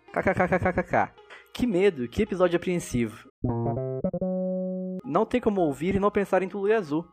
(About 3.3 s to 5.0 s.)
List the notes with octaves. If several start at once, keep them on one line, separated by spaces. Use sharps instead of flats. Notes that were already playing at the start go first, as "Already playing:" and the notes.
B2
A#2
C#3
C3
F#3
F3
F#3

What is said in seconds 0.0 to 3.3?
KKKKKK. Que medo, que episódio apreensivo.